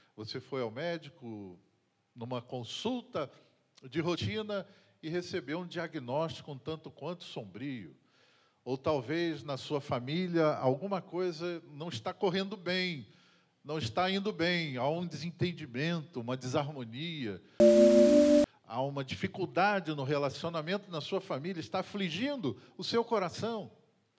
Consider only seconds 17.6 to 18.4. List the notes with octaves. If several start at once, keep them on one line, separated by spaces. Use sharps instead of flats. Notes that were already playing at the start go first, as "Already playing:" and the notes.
Already playing: A3 F4 D5
B3
D4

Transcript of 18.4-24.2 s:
há uma dificuldade no relacionamento na sua família, está afligindo o seu coração.